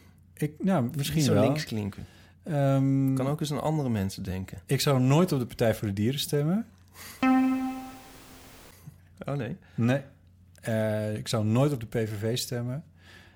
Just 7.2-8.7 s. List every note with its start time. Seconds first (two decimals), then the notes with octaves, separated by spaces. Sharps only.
7.23 C4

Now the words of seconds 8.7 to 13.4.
Oh nee. Nee. Eh, ik zou nooit op de PVV stemmen.